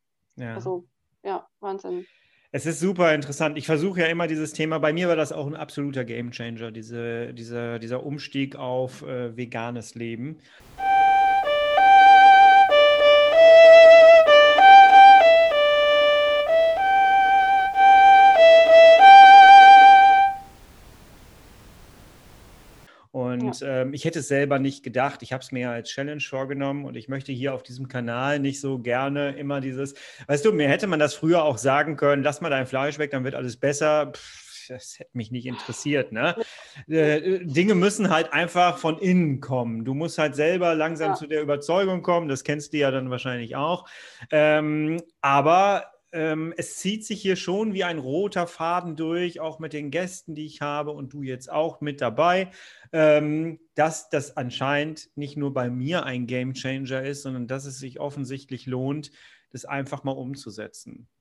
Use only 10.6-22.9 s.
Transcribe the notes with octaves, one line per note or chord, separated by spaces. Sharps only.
G5
D5
G5
D5
D5
E5
D5
G5
G5
E5
D5
E5
G5
G5
E5
E5
G5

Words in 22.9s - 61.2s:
Und ja. ähm, ich hätte es selber nicht gedacht. Ich habe es mir als Challenge vorgenommen und ich möchte hier auf diesem Kanal nicht so gerne immer dieses, weißt du, mir hätte man das früher auch sagen können, lass mal dein Fleisch weg, dann wird alles besser. Pff, das hätte mich nicht interessiert. Ne? Äh, Dinge müssen halt einfach von innen kommen. Du musst halt selber langsam ja. zu der Überzeugung kommen. Das kennst du ja dann wahrscheinlich auch. Ähm, aber ähm, es zieht sich hier schon wie ein roter Faden durch, auch mit den Gästen, die ich habe und du jetzt auch mit dabei, ähm, dass das anscheinend nicht nur bei mir ein Game Changer ist, sondern dass es sich offensichtlich lohnt, das einfach mal umzusetzen.